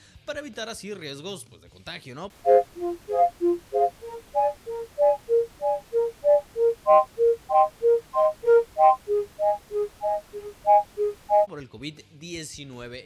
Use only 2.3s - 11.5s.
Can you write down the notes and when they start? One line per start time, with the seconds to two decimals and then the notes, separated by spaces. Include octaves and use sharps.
2.46 G#4 C5 F5
2.77 F4
3.08 G#4 C5 F5
3.40 F4
3.72 G#4 C5 F5
4.02 A#4
4.35 D5 G#5
4.66 A#4
4.98 D5 G#5
5.28 A#4
5.61 D5 G#5
5.92 A#4
6.24 D5 G#5
6.56 A#4
6.86 D#5 G5 C6
7.18 A#4
7.50 D#5 G5 C6
7.82 A#4
8.13 D#5 G5 C6
8.45 A#4
8.76 D#5 G5 C6
9.07 G#4
9.40 D#5 G#5
9.71 G#4
10.02 D#5 G#5
10.34 G#4
10.65 D#5 G#5
10.97 G#4
11.29 D#5 G#5